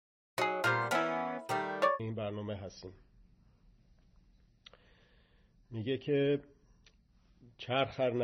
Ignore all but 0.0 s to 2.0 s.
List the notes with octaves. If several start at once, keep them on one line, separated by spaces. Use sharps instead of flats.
F#3 D#4 G#4
A#2 G3 B3 F4 A#4 C5
E3 B3 C#4 E4 A#4
D#3 G3 A3
C#5 D5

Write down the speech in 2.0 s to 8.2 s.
این برنامه هستیم. میگه که چرخر